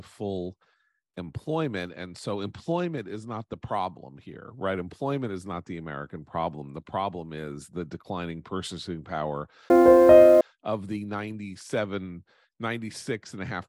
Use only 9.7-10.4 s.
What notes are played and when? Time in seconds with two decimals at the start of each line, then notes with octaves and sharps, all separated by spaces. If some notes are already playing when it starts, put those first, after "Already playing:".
Already playing: C4 F4
9.86 C5
10.09 D#5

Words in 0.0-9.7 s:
full employment and so employment is not the problem here right? Employment is not the american problem. The problem is the declining purchasing power